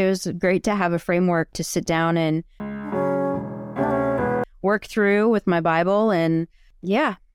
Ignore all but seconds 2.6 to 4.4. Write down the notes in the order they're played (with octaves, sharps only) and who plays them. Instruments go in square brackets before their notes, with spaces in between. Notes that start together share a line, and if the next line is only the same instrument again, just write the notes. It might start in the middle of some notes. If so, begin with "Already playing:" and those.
Already playing: [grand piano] C#2
[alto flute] D4
[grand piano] C#3 F#3 [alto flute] C#4
[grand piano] E1
[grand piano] D2 C3 [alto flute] C#4
[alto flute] D4
C#4
[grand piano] E1 [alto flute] B3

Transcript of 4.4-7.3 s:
work through with my Bible. And yeah.